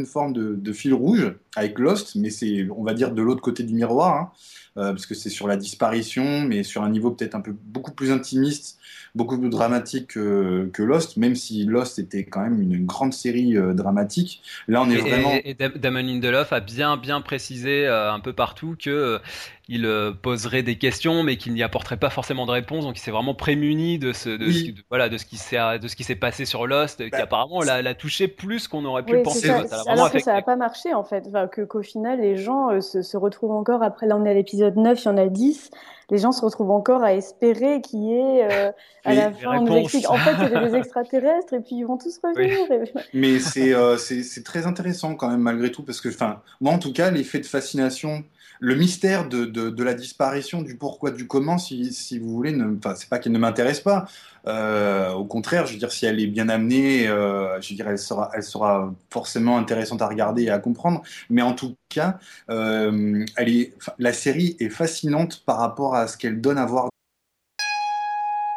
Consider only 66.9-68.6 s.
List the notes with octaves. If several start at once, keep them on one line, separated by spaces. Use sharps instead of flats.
G#5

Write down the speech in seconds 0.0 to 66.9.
une forme de, fil rouge avec Lost, mais c'est, on va dire, de l'autre côté du miroir, hein, parce que c'est sur la disparition, mais sur un niveau peut-être un peu beaucoup plus intimiste beaucoup plus dramatique que, que, Lost, même si Lost était quand même une grande série euh, dramatique. Là, on est vraiment. Et, Damon Lindelof a bien bien précisé euh, un peu partout que euh, il poserait des questions, mais qu'il n'y apporterait pas forcément de réponse. Donc, il s'est vraiment prémuni de ce, de, ce, voilà, de ce qui s'est de ce qui s'est passé sur Lost, qui bah, apparemment l'a touché plus qu'on aurait pu le penser. Ça, ça alors que ça n'a pas marché en fait, enfin, que qu'au final les gens se, se, retrouvent encore après. Là, on est à l'épisode 9, il y en a 10 les gens se retrouvent encore à espérer qu'il y ait euh, à la fin on nous explique en fait c'est des extraterrestres et puis ils vont tous revenir. Mais euh, c'est c'est très intéressant quand même malgré tout parce que enfin moi en tout cas l'effet de fascination le mystère de, de, de, la disparition, du pourquoi, du comment, si, si vous voulez, enfin, c'est pas qu'elle ne m'intéresse pas. Euh, au contraire, je veux dire, si elle est bien amenée, euh, je veux dire, elle sera, elle sera forcément intéressante à regarder et à comprendre. Mais en tout cas, euh, elle est, la série est fascinante par rapport à ce qu'elle donne à voir